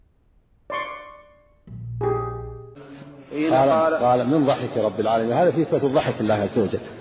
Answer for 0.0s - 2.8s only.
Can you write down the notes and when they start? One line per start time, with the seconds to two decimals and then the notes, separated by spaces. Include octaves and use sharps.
0.70 D5 C6 C#6
1.67 A#1
2.01 G4 G#4